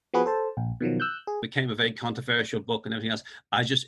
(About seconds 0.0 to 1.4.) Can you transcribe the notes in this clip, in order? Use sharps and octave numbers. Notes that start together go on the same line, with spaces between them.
F3 B3 F#4 G#4 B4
A4 C5 A5
A#1
B2 D#3 F3 F#3
E6 F#6 G6
G#4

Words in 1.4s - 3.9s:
became a very controversial book and everything else, I just